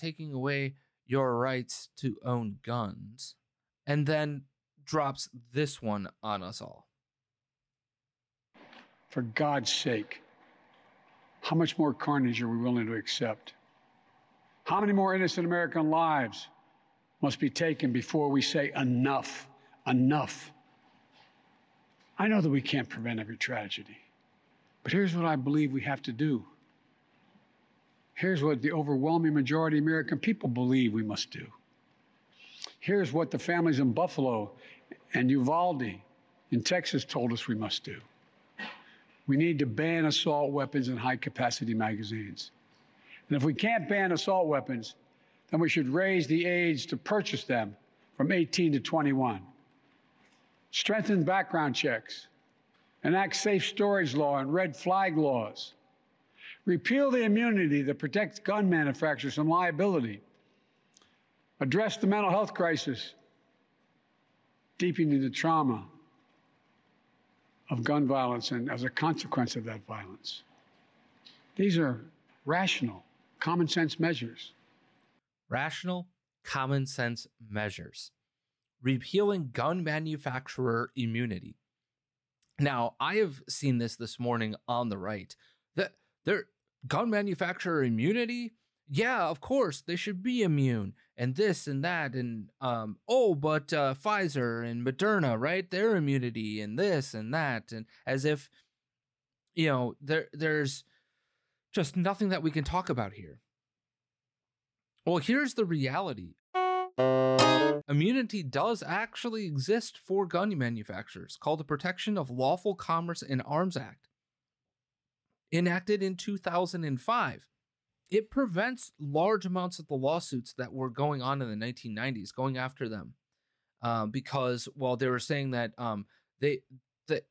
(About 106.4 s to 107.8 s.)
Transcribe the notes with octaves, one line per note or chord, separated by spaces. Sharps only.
F#4
C3
D#4 F4 G#4
D3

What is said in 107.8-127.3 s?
Immunity does actually exist for gun manufacturers called the Protection of Lawful Commerce in Arms Act enacted in 2005 it prevents large amounts of the lawsuits that were going on in the 1990s going after them. Um, because well they were saying that um, they that